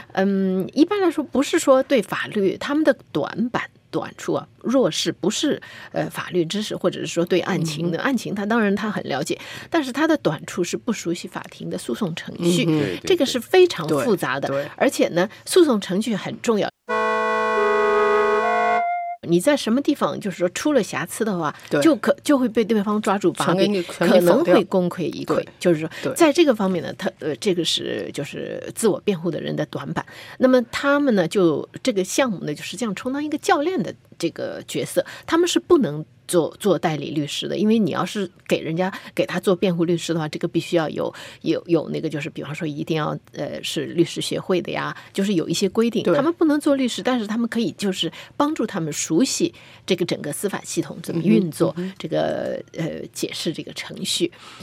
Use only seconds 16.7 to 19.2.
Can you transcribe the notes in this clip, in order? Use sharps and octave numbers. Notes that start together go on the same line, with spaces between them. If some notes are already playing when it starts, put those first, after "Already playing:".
A3 B4
G#4
F5